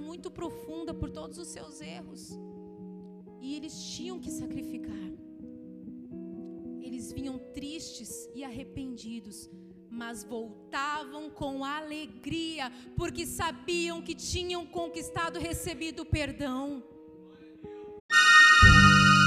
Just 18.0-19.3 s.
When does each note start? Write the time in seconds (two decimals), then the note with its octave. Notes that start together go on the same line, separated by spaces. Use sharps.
18.11 D#6 F6 F#6 A#6
18.62 G2 D3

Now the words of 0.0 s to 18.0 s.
muito profunda por todos os seus erros. E eles tinham que sacrificar. Eles vinham tristes e arrependidos, mas voltavam com alegria, porque sabiam que tinham conquistado, recebido perdão.